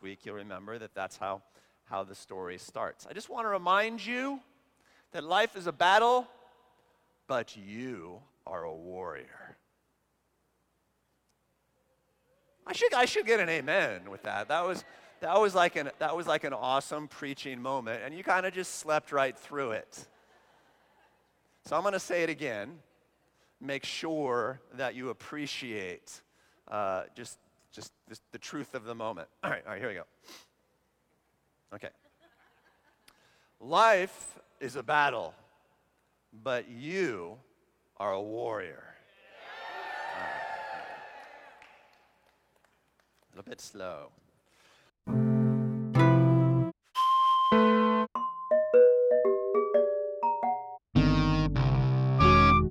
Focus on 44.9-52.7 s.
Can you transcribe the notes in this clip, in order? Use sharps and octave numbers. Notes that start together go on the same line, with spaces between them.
C3 A3
C3 F3 E4 B4
C6
A3 B4
C6
D#5
B4
D#5
G4
G#4
D5
A#5
F#5
G1 D3 D#3 B3 C4
C2
E1 D#3 G#3 C#4 F#4 D6